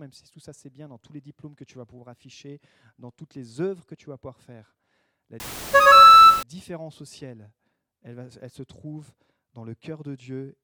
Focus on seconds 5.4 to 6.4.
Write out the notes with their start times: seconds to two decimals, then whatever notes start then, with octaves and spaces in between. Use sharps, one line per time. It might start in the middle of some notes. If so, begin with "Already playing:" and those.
5.74 C#5
5.80 D#6
5.86 C#5
5.92 E6